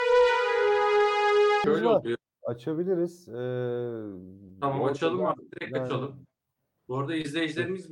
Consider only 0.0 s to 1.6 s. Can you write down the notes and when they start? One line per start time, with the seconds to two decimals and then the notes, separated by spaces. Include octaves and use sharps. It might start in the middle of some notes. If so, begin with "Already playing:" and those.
Already playing: A#4 B4
0.26 G#4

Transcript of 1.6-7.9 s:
şöyle var. oluyor. Açabiliriz. Ee, Tamam orada açalım da- abi. Direkt yani- açalım. Bu arada izleyicilerimiz